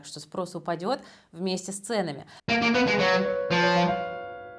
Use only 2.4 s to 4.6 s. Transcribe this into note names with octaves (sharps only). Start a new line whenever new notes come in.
A#3 F5
A#3
B3 B4
G#3
F#3 C#5
B4
C#5
F3 B4
C#5
F5
F5